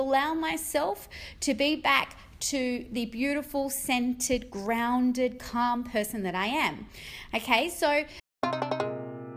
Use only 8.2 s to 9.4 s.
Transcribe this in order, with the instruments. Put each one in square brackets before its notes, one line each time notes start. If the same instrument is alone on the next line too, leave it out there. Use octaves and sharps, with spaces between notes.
[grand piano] C3 [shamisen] F4
[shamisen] D#4
D4
D#4
[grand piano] A#2 [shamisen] G#3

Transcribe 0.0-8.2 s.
allow myself to be back to the beautiful, centered, grounded, calm person that I am. Okay, so